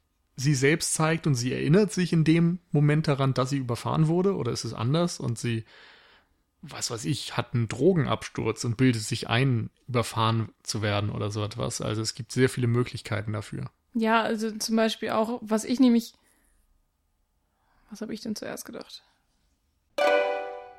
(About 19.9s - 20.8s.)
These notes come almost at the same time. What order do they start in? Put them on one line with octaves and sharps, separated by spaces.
D5 F#5 G4 B4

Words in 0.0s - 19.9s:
sie selbst zeigt und sie erinnert sich in dem Moment daran, dass sie überfahren wurde oder ist es anders und sie, was weiß ich, hat einen Drogenabsturz und bildet sich ein, überfahren zu werden oder so etwas. Also es gibt sehr viele Möglichkeiten dafür. Ja, also zum Beispiel auch, was ich nämlich, was habe ich denn zuerst gedacht?